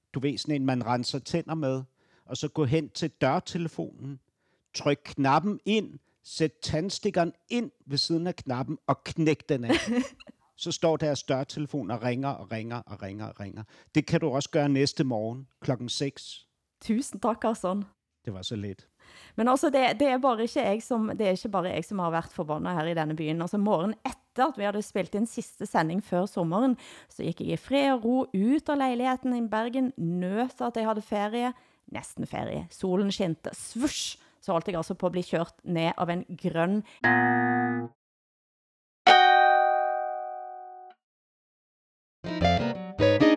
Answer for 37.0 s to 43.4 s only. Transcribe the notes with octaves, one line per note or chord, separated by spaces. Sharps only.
A#2 B3 F#5 G#6 A#6
F#4 D#5 G5
F3 D#4 E4
F2 D5 E5 F5
C3 A#3 B3
F#3
G#2 D#4 B4 C#5
A#3 D4 D#4 G#4 D#5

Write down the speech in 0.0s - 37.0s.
du ved sådan en, man renser tænder med, og så gå hen til dørtelefonen, tryk knappen ind, sæt tandstikkeren ind ved siden af knappen og knæk den af. så står deres dørtelefon og ringer og ringer og ringer og ringer. Det kan du også gøre næste morgen klokken 6. Tusen takk, Arsson. Det var så litt. Men altså, det, det, er bare ikke jeg som, det er ikke bare jeg som har vært forbannet her i denne byen. Altså, morgen etter at vi hadde spilt inn siste sending før sommeren, så gikk jeg i fred og ro ut av leiligheten i Bergen, nøt at jeg hadde ferie, nesten ferie, solen skinte, svusj, så holdt jeg altså på å bli kjørt ned av en grønn